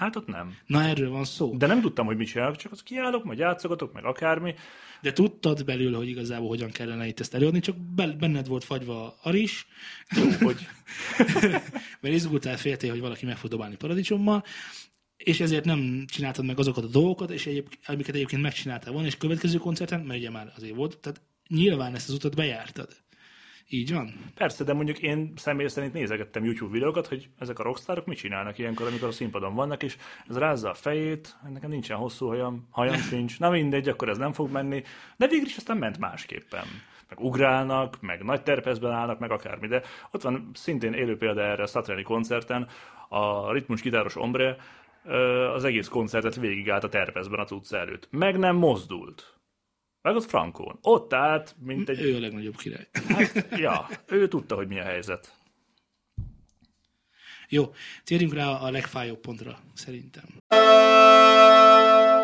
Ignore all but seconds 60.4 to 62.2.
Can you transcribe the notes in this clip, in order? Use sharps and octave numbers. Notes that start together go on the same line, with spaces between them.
A3 C4 E5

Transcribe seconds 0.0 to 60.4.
Hát ott nem. Na erről van szó. De nem tudtam, hogy mit csinálok, csak az kiállok, majd játszogatok, meg akármi. De tudtad belül, hogy igazából hogyan kellene itt ezt előadni, csak benned volt fagyva a ris. Jó, hogy... Mert izgultál, féltél, hogy valaki meg fog dobálni paradicsommal, és ezért nem csináltad meg azokat a dolgokat, és egyéb, amiket egyébként megcsináltál volna, és következő koncerten, mert ugye már azért volt, tehát nyilván ezt az utat bejártad. Így van? Persze, de mondjuk én személy szerint nézegettem YouTube videókat, hogy ezek a rockstárok mit csinálnak ilyenkor, amikor a színpadon vannak, és ez rázza a fejét, nekem nincsen hosszú hajam, hajam sincs, na mindegy, akkor ez nem fog menni, de végül is aztán ment másképpen. Meg ugrálnak, meg nagy terpezben állnak, meg akármi, de ott van szintén élő példa erre a Satriani koncerten, a ritmus gitáros Ombre az egész koncertet végigállt a terpezben a cucc előtt. Meg nem mozdult. Meg az Frankón. Ott állt, mint egy... Ő a legnagyobb király. Hát, ja, ő tudta, hogy mi a helyzet. Jó, térjünk rá a legfájóbb pontra, szerintem.